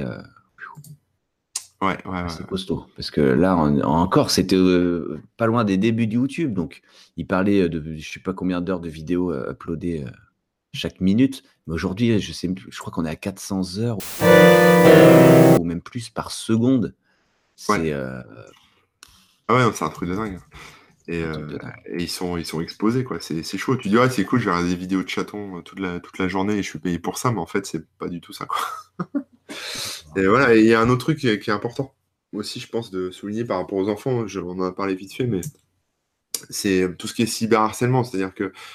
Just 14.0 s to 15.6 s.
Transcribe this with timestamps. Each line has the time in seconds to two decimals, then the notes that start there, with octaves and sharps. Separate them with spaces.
14.21 D#3 F3 B4 D5
14.85 C3 D#3 E3 F#3